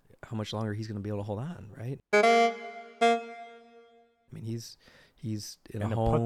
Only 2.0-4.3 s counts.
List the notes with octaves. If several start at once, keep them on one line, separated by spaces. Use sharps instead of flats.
G#3
A#3
A#3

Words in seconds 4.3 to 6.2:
I mean, he's he's in and a to home.